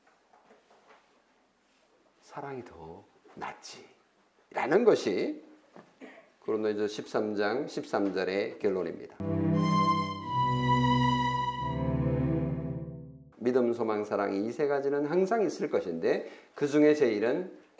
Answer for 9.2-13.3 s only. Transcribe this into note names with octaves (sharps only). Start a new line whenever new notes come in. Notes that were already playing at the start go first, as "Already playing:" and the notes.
Already playing: G2 E3
C6
C2 B2 B5
D2 C3 E3